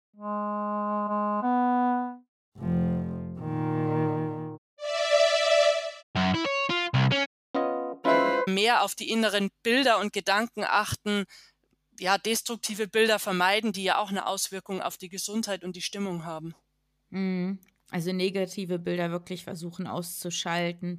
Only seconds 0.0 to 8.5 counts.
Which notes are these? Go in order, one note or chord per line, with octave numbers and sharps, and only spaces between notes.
G#3
G#3
B3
F1 F3
A#2 D#3
D5 E5
F#2
E4
C#5
F4
C2
C#4
B3 C#4 F4 D#5
G#3 C#4 E4 F4 B4 C5 E5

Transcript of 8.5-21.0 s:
mehr auf die inneren Bilder und Gedanken achten, ja, destruktive Bilder vermeiden, die ja auch eine Auswirkung auf die Gesundheit und die Stimmung haben. Mhm. Also negative Bilder wirklich versuchen auszuschalten,